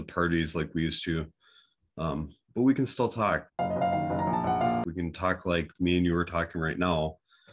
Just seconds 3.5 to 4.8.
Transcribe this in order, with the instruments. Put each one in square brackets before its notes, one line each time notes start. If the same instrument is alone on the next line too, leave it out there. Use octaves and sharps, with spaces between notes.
[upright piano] F#1 F5
D#5
F#1
F5
D#3 F5
F#1
A#5
A#1
A5
A#1 F#5
A#2 F5